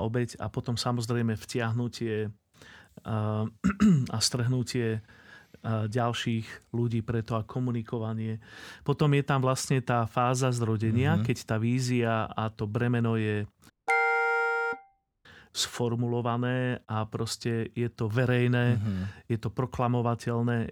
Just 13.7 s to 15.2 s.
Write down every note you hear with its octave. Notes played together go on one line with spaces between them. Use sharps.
A#4 G5 C7